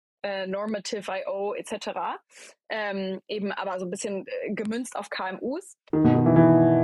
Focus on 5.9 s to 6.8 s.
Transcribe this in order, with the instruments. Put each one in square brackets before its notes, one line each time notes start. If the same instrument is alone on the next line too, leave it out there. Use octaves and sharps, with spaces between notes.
[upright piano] D#3
B2
D#3
E3
E3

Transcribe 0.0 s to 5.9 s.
äh, Normative.io etc. Ähm, eben aber so ein bisschen äh, gemünzt auf KMUs.